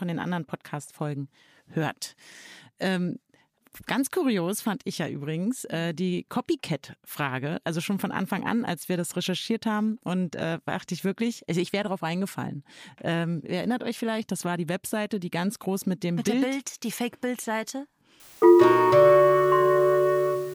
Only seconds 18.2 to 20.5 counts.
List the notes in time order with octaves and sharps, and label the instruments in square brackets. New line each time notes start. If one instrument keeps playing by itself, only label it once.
[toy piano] F4 A4
[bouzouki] B2 D#4 A#4 [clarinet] F#4
[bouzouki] D3
[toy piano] C6